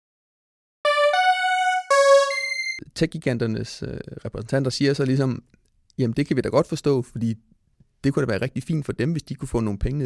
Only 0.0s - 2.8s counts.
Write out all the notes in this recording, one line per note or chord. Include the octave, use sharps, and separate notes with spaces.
D5
F#5
C#5
C7